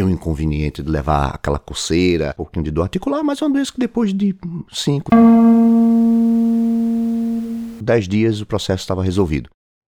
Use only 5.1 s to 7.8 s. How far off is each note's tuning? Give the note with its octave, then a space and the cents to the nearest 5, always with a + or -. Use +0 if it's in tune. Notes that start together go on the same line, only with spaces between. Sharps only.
A#3 -25